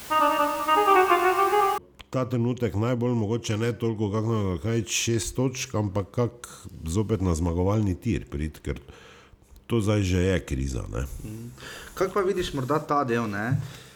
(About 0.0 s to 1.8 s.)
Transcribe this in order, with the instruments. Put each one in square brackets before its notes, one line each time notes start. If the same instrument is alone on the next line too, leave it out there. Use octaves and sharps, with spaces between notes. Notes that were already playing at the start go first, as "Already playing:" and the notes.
[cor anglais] D#4
D4
D#4
D4
D#4
G#4
G4
F#4
F4
F#4
G4
G#4
G4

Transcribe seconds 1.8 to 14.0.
ta trenutek najbolj mogoče ne toliko, kako kaj šest točk, ampak kak zopet na zmagovalni tir prid, ker to zdaj že je kriza. Ne. Kako pa vidiš morda ta del, ne?